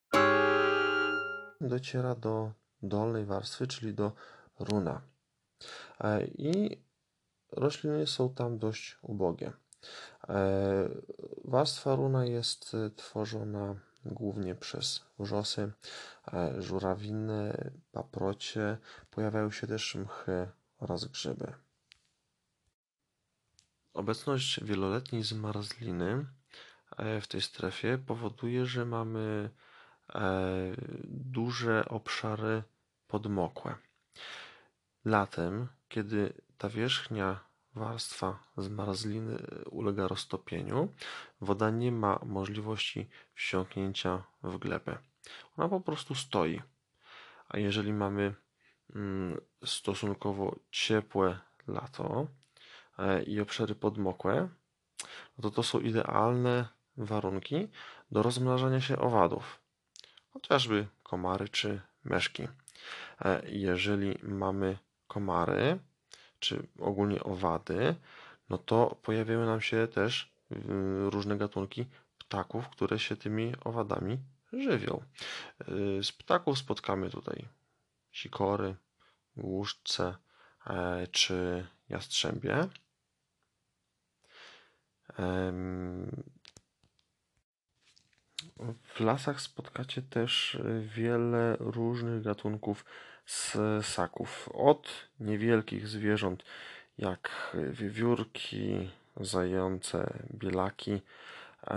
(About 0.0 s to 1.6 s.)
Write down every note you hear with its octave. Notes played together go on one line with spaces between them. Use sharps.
G#2 G#3 G4 G#4 C#5 E6 F6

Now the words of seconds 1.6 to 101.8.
dociera do dolnej warstwy, czyli do runa. E, I rośliny są tam dość ubogie. E, warstwa runa jest tworzona głównie przez wrzosy, e, żurawiny, paprocie. Pojawiają się też mchy oraz grzyby. Obecność wieloletniej zmarzliny w tej strefie powoduje, że mamy duże obszary podmokłe. Latem, kiedy ta wierzchnia warstwa zmarzliny ulega roztopieniu, woda nie ma możliwości wsiąknięcia w glebę. Ona po prostu stoi. A jeżeli mamy mm, stosunkowo ciepłe lato e, i obszary podmokłe, no to to są idealne warunki do rozmnażania się owadów, chociażby komary czy meszki. E, jeżeli mamy komary, czy ogólnie owady, no to pojawiają nam się też różne gatunki ptaków, które się tymi owadami żywią. Y, z ptaków spotkamy tutaj sikory, łuszcze e, czy jastrzębie. W lasach spotkacie też wiele różnych gatunków ssaków. Od niewielkich zwierząt, jak wiewiórki, zające, bielaki,